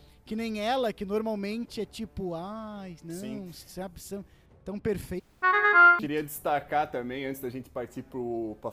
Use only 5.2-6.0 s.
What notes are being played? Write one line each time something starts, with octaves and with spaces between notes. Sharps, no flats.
F#4
G#4
G#4
F4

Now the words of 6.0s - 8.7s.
Queria destacar também, antes da gente partir para